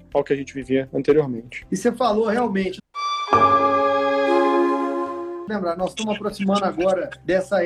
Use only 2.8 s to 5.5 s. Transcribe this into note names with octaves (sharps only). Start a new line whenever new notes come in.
D6
C#4 G#4 D6
F4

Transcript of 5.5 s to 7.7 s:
né, Nós estamos aproximando agora dessa